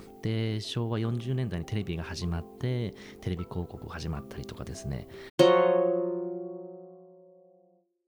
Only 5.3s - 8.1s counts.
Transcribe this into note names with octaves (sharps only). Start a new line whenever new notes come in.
F3 F#3 C#5 D#5